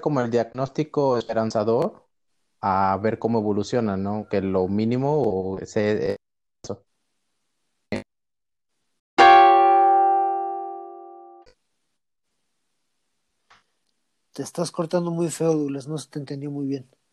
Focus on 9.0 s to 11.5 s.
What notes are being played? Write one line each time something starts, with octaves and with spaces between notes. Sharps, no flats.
F4 G4 C#5 G5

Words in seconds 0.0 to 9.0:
como el diagnóstico esperanzador a ver cómo evoluciona, ¿no? Que lo mínimo o ese